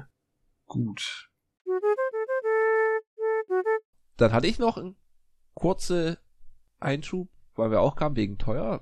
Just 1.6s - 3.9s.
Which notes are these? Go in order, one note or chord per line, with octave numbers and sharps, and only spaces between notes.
F#4
G#4
C5
A4
C5
A4
A4
F#4
A4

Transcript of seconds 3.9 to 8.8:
Dann hatte ich noch einen kurzen Einschub, weil wir auch kamen wegen teuer.